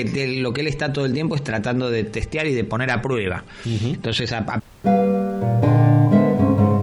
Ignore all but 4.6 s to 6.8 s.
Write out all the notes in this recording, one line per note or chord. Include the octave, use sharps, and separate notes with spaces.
G3 A#3 B4 F5
A#2
A#2 D3 D4 D#5 G5
D3 G#3 B3 A#4 C5 E5
D2 G#2 C3 C#4
G#2 C#3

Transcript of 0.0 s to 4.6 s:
te- lo que él está todo el tiempo es tratando de testear y de poner a prueba. Entonces a, a